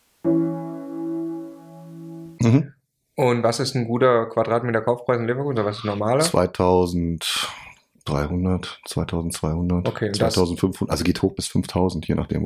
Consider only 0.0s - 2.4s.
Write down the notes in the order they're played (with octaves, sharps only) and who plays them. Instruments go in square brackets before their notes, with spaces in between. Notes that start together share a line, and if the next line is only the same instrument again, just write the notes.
[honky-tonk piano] E3 C#4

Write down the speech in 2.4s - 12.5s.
Mhm. Und was ist ein guter Quadratmeter Kaufpreis in Leverkusen? Oder was ist normaler? 2300, 2200, Okay, und das- 2500, also geht hoch bis 5000, je nachdem.